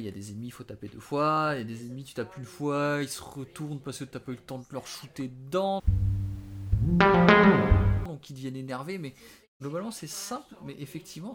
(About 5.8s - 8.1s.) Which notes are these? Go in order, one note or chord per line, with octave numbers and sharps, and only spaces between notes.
G2
G#2
F3
G3
F3
G#3
G3
G#2
G2